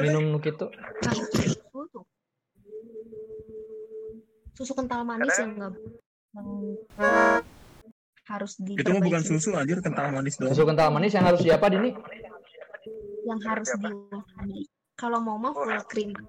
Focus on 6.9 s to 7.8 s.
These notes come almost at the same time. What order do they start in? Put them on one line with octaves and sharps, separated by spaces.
G#3 C#5 A#3 E4 A#4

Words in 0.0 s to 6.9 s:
minum nu kitu. Nah, itu tuh. Susu kental manis yang nggak yang